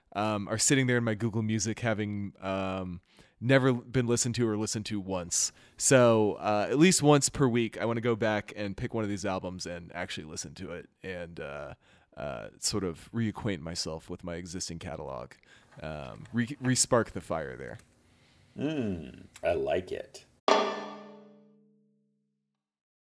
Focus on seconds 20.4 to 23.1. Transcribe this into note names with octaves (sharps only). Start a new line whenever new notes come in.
D3 G#3 D4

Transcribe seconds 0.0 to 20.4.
um, are sitting there in my Google Music, having um, never been listened to or listened to once. So uh, at least once per week, I want to go back and pick one of these albums and actually listen to it and uh, uh, sort of reacquaint myself with my existing catalog, um, re- respark the fire there. I like it.